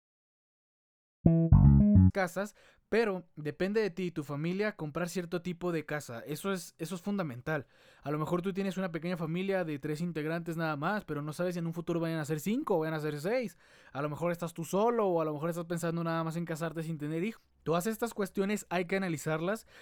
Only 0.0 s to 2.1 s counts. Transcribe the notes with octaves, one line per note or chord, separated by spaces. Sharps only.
E3
F#1
C#2
G#3
F#2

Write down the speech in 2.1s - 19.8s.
casas, pero depende de ti y tu familia comprar cierto tipo de casa. Eso es, eso es fundamental. A lo mejor tú tienes una pequeña familia de tres integrantes nada más, pero no sabes si en un futuro vayan a ser cinco o vayan a ser seis. A lo mejor estás tú solo o a lo mejor estás pensando nada más en casarte sin tener hijos. Todas estas cuestiones hay que analizarlas